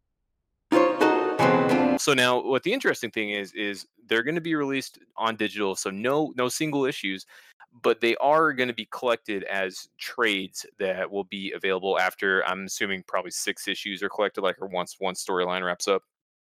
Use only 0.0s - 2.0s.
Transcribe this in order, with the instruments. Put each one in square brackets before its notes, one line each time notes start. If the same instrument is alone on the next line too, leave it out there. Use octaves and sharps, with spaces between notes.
[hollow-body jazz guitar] D#4 F4 A4 C5 C#5
D#4 F#4 A4 A#4 D#5
B2 E3 F#3 G#3 B3 C4
F2 B3 C4 D4 F4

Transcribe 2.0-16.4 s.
So now, what the interesting thing is, is they're going to be released on digital. So no, no single issues but they are going to be collected as trades that will be available after I'm assuming probably six issues are collected, like or once one storyline wraps up,